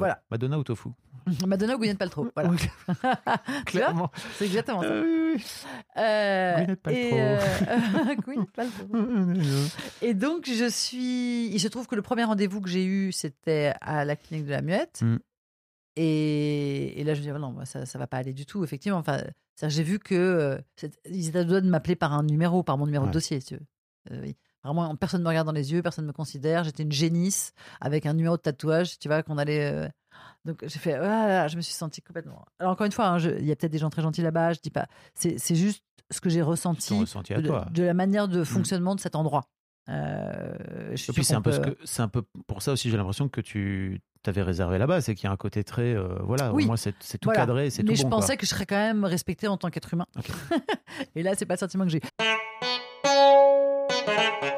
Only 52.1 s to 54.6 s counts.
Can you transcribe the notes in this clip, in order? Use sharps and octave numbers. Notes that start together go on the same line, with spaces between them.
A3
B3
C#4
B3
G#3
A3
C#3